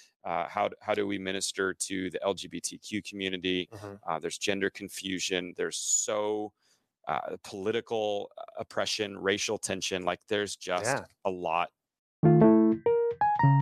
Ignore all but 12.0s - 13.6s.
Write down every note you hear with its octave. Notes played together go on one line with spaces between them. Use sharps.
D#3 A3 F4
A3 E4
A#4
G#5
C#3 A#5